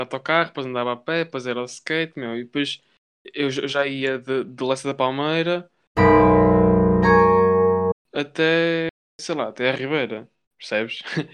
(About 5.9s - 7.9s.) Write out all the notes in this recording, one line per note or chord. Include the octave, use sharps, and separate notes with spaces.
B1 F#2 G#3 B5 B6 D7
A#4 G#5 A#5 C#6 G#6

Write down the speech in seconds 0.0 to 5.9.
autocarro, depois andava a pé, depois era o skate, meu. E depois eu já já ia de, de Lessa da Palmeira